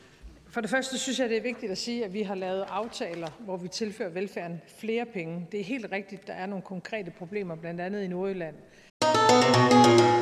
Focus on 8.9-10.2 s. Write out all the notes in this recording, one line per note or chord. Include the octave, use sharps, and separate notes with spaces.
D#4
A4
B3
C3
B2
G#4
A#2
G#2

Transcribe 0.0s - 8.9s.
For det første synes jeg, det er vigtigt at sige, at vi har lavet aftaler, hvor vi tilfører velfærden flere penge. Det er helt rigtigt, der er nogle konkrete problemer, blandt andet i Nordjylland.